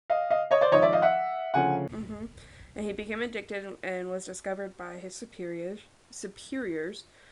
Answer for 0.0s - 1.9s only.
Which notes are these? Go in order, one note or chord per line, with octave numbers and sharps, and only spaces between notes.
D#5 F5
D#5 F5
C#5 D#5
C5 D5
G#1 G#2 F3 C#5 D#5
D5 E5
D#5 F5
E5 F#5
D2 C#3 F3 A3 C#4 F#5 G#5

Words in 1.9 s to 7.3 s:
hmm And he became addicted and was discovered by his superiors. Superiors.